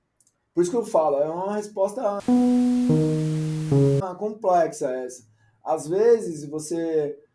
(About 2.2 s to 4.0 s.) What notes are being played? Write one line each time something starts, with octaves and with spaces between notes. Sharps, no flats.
B3
D#3
C#3